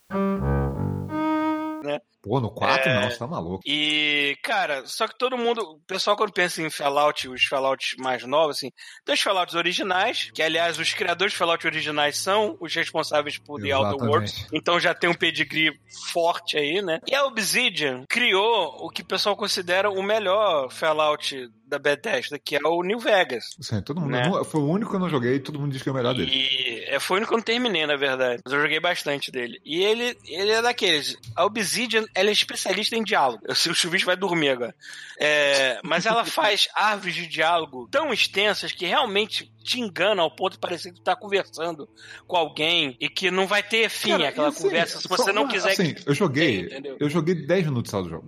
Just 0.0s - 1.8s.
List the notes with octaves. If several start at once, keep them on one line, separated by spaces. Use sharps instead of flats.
G3
C#2
G1
D#4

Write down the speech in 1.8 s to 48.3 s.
né? Pô, no 4 É. não, você tá maluco. E, cara, só que todo mundo, o pessoal quando pensa em Fallout, os Fallouts mais novos, assim, tem os Fallouts originais, que aliás os criadores de Fallout originais são os responsáveis por The Outer. Worlds, então já tem um pedigree forte aí, né? E a Obsidian criou o que o pessoal considera o melhor Fallout da Bethesda, que é o New Vegas. Sim, todo mundo, Né? não- foi o único que eu não joguei, todo mundo diz que é o melhor dele. E é, foi o único que eu não terminei, na verdade. Mas eu joguei bastante dele. E ele, ele é daqueles. A Obsidian, ela é especialista em diálogo. O seu chuvisco vai dormir agora. É, mas ela faz árvores de diálogo tão extensas que realmente te engana ao ponto de parecer que tu tá conversando com alguém e que não vai ter fim Cara, aquela assim, conversa se você não uma- quiser. Assim, eu joguei. Entendeu? eu joguei 10 minutos do jogo.